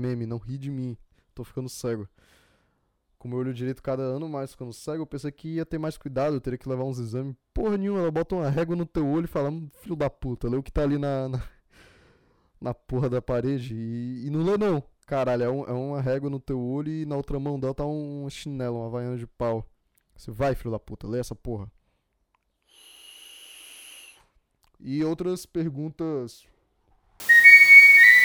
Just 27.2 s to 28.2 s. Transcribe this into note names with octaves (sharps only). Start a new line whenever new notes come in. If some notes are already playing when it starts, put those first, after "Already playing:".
A#6
C#7
A#6
B6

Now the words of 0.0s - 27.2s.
meme, não ri de mim, tô ficando cego com meu olho direito cada ano mais ficando cego, eu pensei que ia ter mais cuidado, eu teria que levar uns exames. Porra nenhuma, ela bota uma régua no teu olho e fala, hum, filho da puta, lê o que tá ali na, na, na porra da parede. E, e, não lê não. Caralho, é, um, é uma régua no teu olho e na outra mão dela tá um chinelo, uma vaiana de pau. Você vai, filho da puta, lê essa porra. E outras perguntas